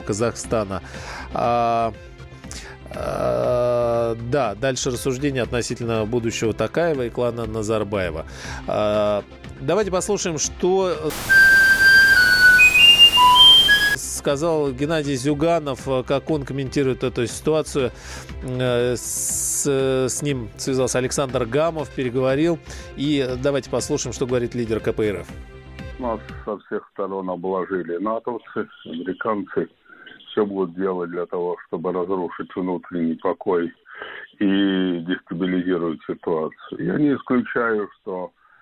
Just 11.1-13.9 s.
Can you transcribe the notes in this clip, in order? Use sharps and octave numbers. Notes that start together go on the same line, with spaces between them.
G6
G6
F#6
D#7
F7
B5
G7
G#6